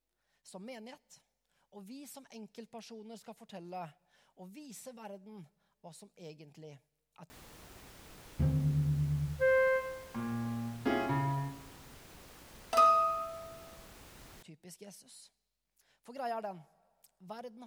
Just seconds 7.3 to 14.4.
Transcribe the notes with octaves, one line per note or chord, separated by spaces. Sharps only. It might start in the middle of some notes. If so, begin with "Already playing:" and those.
D#2 D3 D#3 C4
C5
A#2
C#4 E4 F4 G4 G#4
C#3
E5 D#6